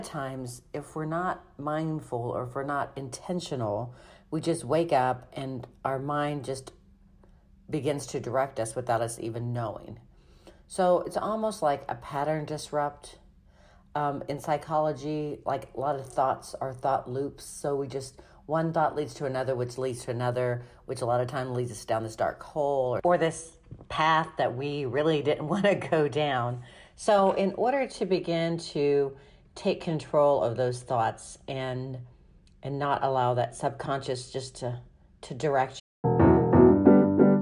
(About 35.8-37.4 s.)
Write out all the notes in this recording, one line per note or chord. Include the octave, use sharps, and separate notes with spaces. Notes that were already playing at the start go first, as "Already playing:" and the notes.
E1
E2 B2 F#3
E1
E2 B2 F#3
G2
D3 G3 B3 D4
G2
D3 G3 B3 D4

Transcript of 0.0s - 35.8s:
times, if we're not mindful or if we're not intentional, we just wake up and our mind just begins to direct us without us even knowing. So it's almost like a pattern disrupt. Um, in psychology, like a lot of thoughts are thought loops. So we just, one thought leads to another, which leads to another, which a lot of time leads us down this dark hole or, or this path that we really didn't want to go down. So, in order to begin to take control of those thoughts and and not allow that subconscious just to to direct